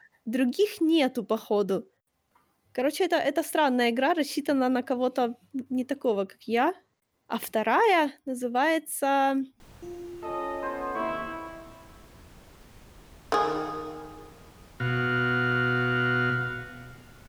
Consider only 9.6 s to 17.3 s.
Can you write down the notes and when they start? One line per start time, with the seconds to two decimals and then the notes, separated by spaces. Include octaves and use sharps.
9.82 F4
10.23 C#4 A4 D#5
10.62 B3 C5
10.95 D#2 C3 E4 E5 C#6
13.32 D#3 G#4
14.80 B2 F#4 F5